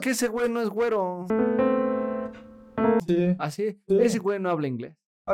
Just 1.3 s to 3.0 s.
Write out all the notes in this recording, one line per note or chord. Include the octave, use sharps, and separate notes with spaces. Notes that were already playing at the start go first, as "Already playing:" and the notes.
Already playing: A3
B3
C4
A3
A#3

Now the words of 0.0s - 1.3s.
que ese güey no es güero.